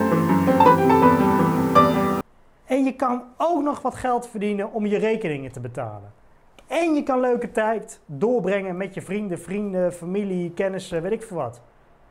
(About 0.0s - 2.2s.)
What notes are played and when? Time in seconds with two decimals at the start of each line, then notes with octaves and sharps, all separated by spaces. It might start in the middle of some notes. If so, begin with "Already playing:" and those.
Already playing: F#2 A3 C4 C5
0.12 E3
0.29 F#2
0.47 C4
0.60 A5
0.66 E3 B4 B5
0.78 G4 G5
0.84 C3
0.89 A4 A5
1.02 E2 B4 B5
1.20 G3
1.39 E3
1.57 C3
1.75 E2 D5 D6
1.94 G3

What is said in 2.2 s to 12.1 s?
en je kan ook nog wat geld verdienen om je rekeningen te betalen. En je kan leuke tijd doorbrengen met je vrienden, vrienden, familie, kennissen, weet ik veel wat.